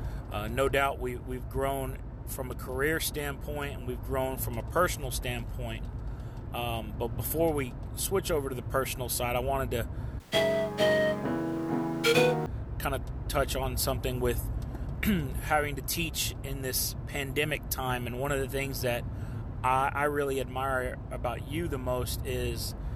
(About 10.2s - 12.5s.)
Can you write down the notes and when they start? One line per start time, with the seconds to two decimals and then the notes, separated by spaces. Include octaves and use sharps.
10.33 F#2 C#3 G#3 D#4 G#4 E5
10.79 F#2 C#3 G#3 D#4 G#4 D#5
11.24 E2 C#3 E3
11.69 E2 C#3 E3
12.05 A#4
12.14 D#2 D#3 A#3 D#4 F#4 B4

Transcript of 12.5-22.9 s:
kind of touch on something with having to teach in this pandemic time, and one of the things that I, I really admire about you the most is,